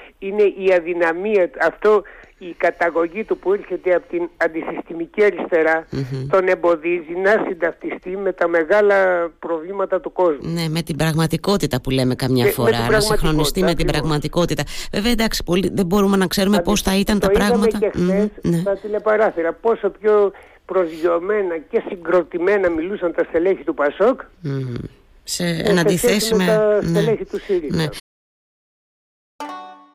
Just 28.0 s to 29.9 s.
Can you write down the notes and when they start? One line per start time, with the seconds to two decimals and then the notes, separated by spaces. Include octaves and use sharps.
29.40 D4
29.45 G3
29.49 F#4